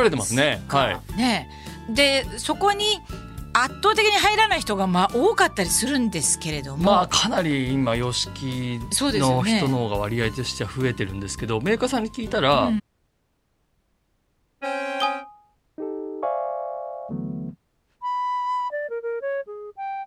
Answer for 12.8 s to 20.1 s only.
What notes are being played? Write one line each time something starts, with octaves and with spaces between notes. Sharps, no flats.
C4 C#4 G5
G#5 D#6 G7
D#4 G4 A4
C5 D5 E5 F5 G#5 C#6
D#2 D3 E3 F#3 A3 B3
B5
D5
A#4
A#4
C#5
G#4
G5